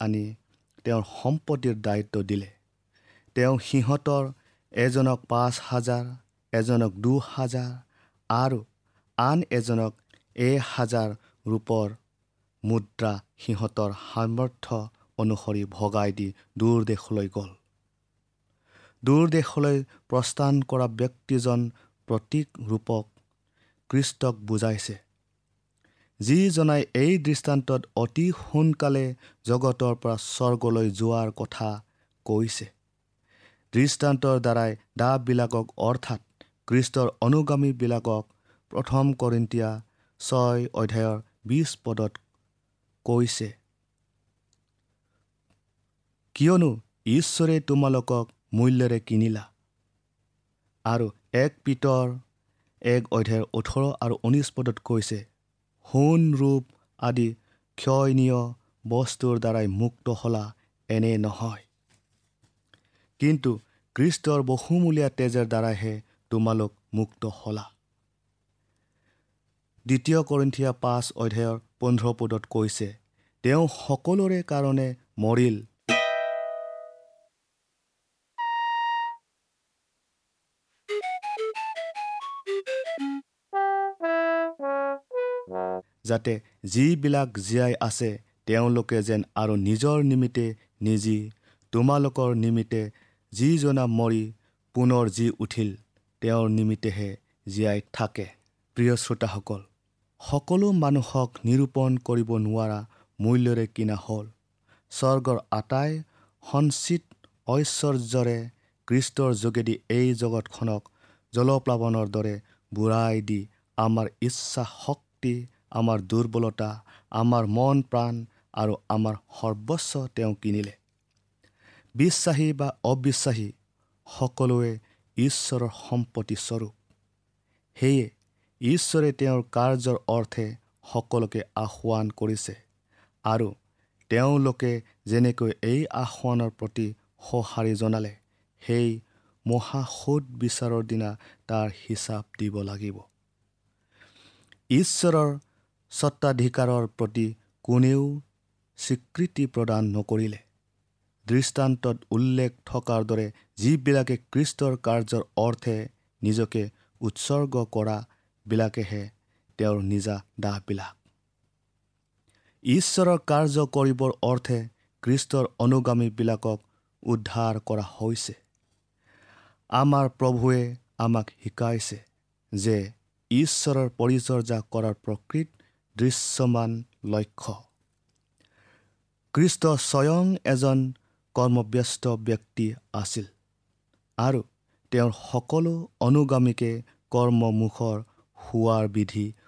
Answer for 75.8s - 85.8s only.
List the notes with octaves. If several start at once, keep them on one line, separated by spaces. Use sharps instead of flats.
B4 D#5 E5 G5
A#5
G#4
F#5
G#5
A4
A5
E5
G#5
C#6
G4
C5
E5
C#4
G4
E4
C#4
B4
F#2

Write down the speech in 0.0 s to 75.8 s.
আনি তেওঁৰ সম্পত্তিৰ দায়িত্ব দিলে। তেওঁ সিহঁতৰ এজনক পাঁচ হাজাৰ এজনক দুহাজাৰ আৰু আন এজনক এহাজাৰ ৰূপৰ মুদ্ৰা সিহঁতৰ সামৰ্থ্য অনুসৰি ভগাই দি দূৰ দেশলৈ গ'ল। দূৰ দেশলৈ প্ৰস্থান কৰা ব্যক্তিজন প্ৰতীক ৰূপক কৃষ্টক বুজাইছে। যিজনাই এই দৃষ্টান্তত অতি সোনকালে জগতৰ পৰা স্বৰ্গলৈ যোৱাৰ কথা কৈছে। দৃষ্টান্তৰ দ্বাৰাই দাবিলাকক অৰ্থাৎ কৃষ্টৰ অনুগামীবিলাকক প্ৰথম কৰিন্তীয়া ছয় অধ্যায়ৰ বিছ পদত কৈছে। কিয়নো ঈশ্বৰে তোমালোকক মূল্যৰে কিনিলা। আৰু এক পিতৰ এক অধ্যায়ৰ ওঠৰ আৰু ঊনৈছ পদত কৈছে সোণ ৰূপ আদি ক্ষয়নীয় বস্তুৰ দ্বাৰাই মুক্ত হলা এনে নহয়। কিন্তু কৃষ্টৰ বহুমূলীয়া তেজৰ দ্বাৰাইহে তোমালোক মুক্ত হলা। দ্বিতীয় কৰিন্থিয়া পাঁচ অধ্যায়ৰ পোন্ধৰ পদত কৈছে তেওঁ সকলোৰে কাৰণে মৰিল